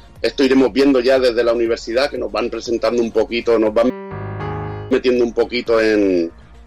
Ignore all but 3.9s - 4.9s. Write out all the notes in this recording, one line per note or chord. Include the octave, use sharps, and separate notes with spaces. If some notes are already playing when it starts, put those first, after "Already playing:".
Already playing: G3
G#1
D#2 G#4